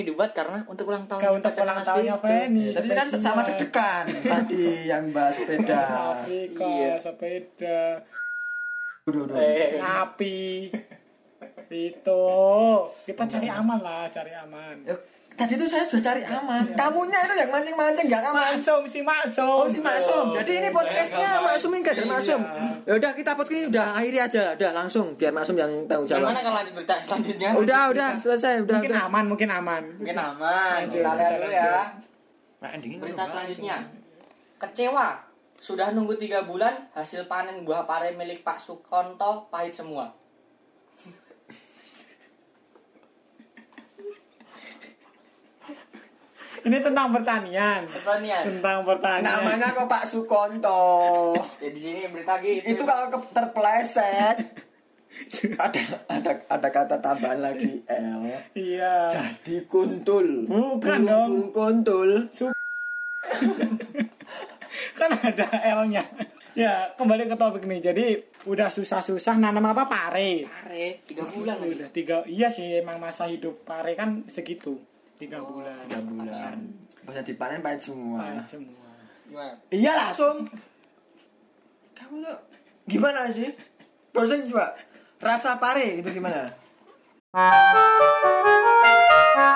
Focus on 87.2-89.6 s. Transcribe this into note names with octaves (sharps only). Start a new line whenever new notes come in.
F#3
G5
A4
D5
F#4
G#4
A#4
F5
D#5
C#4